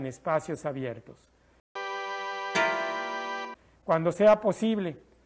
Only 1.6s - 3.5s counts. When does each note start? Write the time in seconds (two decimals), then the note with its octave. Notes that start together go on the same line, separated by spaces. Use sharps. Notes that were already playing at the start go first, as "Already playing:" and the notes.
1.75 G4 B4 D5
2.55 A#3 E4 F4